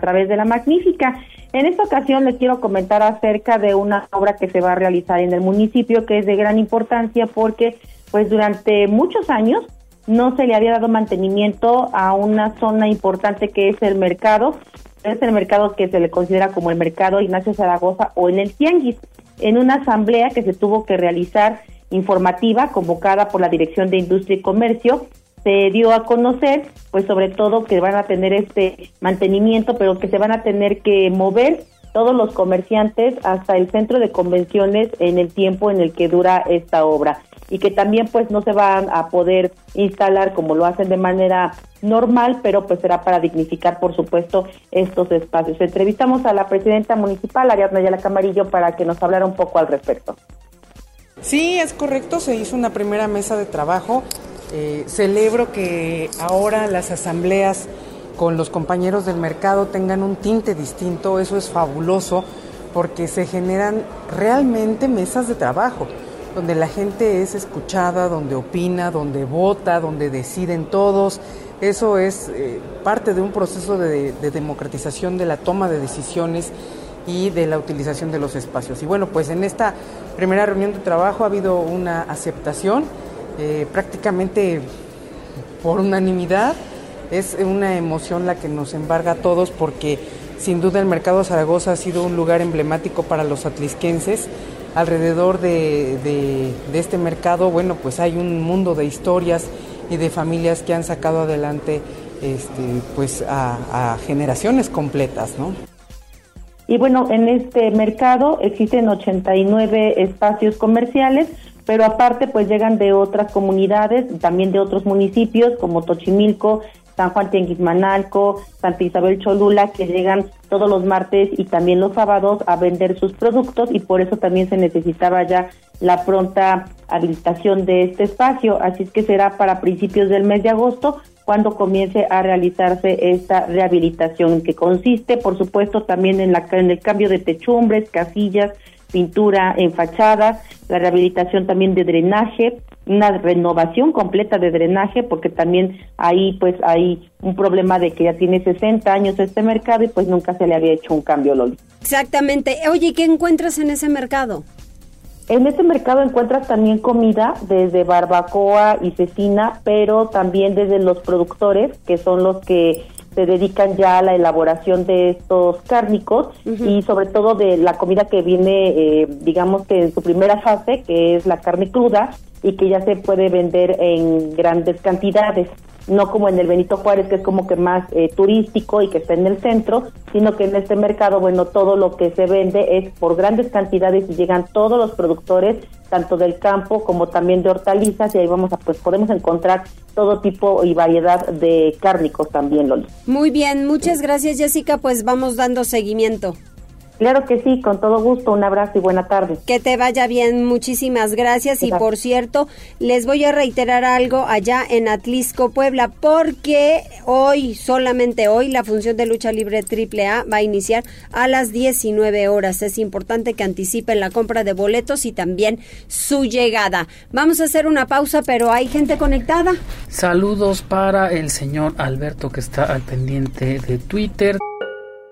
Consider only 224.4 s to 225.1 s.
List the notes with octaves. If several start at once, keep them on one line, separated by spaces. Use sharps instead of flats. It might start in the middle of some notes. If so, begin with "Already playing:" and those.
Already playing: G#4 G#5
C5